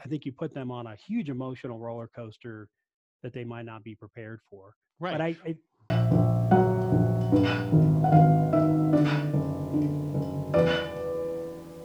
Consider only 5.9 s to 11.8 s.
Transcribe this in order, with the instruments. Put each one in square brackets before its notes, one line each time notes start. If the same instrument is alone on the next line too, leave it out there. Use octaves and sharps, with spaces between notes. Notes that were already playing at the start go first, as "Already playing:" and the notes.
Already playing: [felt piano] A#1 E5
A#1
F#3 F#5
A#1
G2
G#1
F#5
G#1 F5
D#3 E5
D3 D5
F#1
D3
F#1
E2 D5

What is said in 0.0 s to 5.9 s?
think you put them on a huge emotional roller coaster that they might not be prepared for. Right. But I, I,